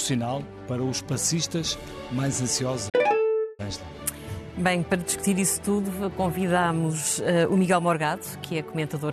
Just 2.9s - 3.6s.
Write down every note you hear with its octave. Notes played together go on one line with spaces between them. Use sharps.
B4
D5
G#5
A4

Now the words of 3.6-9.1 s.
Angela? Bem, para discutir isso tudo, convidamos uh, o Miguel Morgado, que é comentador